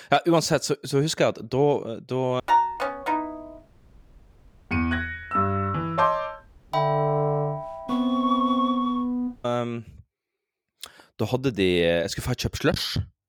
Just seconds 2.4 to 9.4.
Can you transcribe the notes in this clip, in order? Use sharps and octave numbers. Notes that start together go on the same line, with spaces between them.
F#4 A5 A#5
B3 C#4
B3 D#4 E4
E2 C#7 D#7
F#6 G#6 A#6
G2 E6
E3
C#5 D#5 A5 C6 D6 G6
D3 E5 G5 B5
B3 C4 C#6